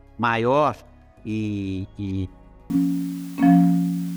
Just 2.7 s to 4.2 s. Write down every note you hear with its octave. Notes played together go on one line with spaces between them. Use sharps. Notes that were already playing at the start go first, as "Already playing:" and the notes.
Already playing: F3 A#3 C#4
F3 A#3 C#4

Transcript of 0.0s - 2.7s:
maior e, e